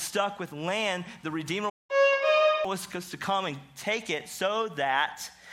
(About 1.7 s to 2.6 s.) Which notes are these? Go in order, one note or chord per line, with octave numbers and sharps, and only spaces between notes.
C#5
D#5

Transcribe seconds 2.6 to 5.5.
was supposed to come and take it so that